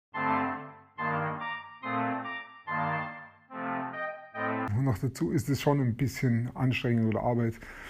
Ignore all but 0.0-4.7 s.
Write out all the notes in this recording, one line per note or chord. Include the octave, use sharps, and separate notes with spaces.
G2 D3 A3 C4 A5 C6
G2 D#3 A#3 A5 C6
A#5 D6
A#2 A3 C4 C6 D#6
A#5 D6
G2 D#3 A#3 A5 C6
C3 F3 A3 C4
D#5 G5
A2 A3 C4 D#5 G5